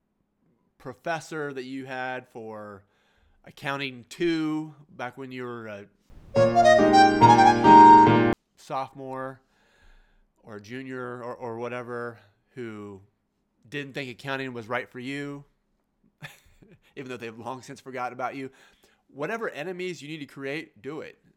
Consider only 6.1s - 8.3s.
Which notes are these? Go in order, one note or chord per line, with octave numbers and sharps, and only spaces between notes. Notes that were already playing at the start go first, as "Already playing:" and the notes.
A#2 C#5
F5
D#5
G#3 D#4 G4
G5
A#2 A#5
G#5
G5
G#5
G#3 D#4 G4 A#5
A#2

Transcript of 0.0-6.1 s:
professor that you had for accounting two back when you were a